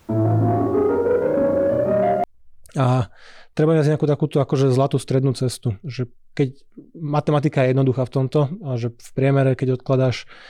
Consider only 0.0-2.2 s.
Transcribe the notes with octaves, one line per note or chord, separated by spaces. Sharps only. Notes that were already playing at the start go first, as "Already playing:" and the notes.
A2 E4
E3 F4
F#2 F#4
F#2 G4
F#2 G#4
F#2 A#4
F#3 B4
D#3 C5
C#5
F#2
F#3 C#5
B2 D5
G3 D#5
F5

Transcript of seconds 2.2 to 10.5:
A treba nájsť nejakú takúto akože zlatú strednú cestu, že keď matematika je jednoduchá v tomto, a že v priemere, keď odkladáš